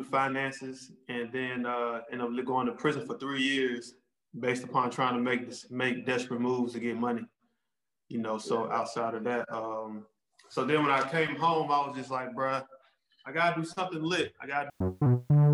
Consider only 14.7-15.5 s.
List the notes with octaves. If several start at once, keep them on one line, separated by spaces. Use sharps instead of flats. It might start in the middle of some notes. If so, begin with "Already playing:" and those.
F#2
D3
B2
D3